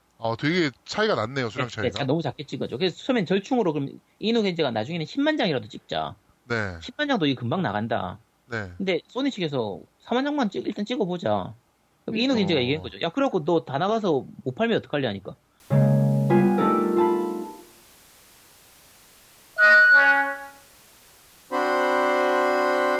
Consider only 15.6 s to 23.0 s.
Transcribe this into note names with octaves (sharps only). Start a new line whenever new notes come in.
C#3 G#3 A#3
G3 B3 F4 G#5
A3 D4 D#4 G4 A4 A#4
F4 A5 B5
D#5 F#6
C#4
C4 D4 F#4 C5 B5